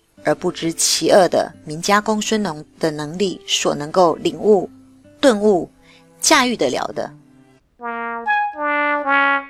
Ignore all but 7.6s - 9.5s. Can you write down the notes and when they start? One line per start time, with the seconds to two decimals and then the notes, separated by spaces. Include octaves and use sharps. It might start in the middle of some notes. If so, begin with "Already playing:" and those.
7.81 A#3
8.26 G#5
8.56 D4
9.04 C#4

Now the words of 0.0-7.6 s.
而不知其二的名家公孙龙的能力所能够领悟、顿悟、驾驭得了的，